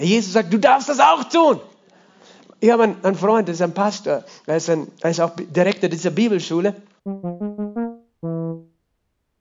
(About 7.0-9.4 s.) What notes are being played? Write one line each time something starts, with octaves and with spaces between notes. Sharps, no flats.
G3
F3
G#3
G#3
A#3
E3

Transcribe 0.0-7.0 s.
Jesus sagt, du darfst das auch tun. Ich habe einen, Freund, das ist ein Pastor, er ist, ein, er ist auch Direktor dieser Bibelschule,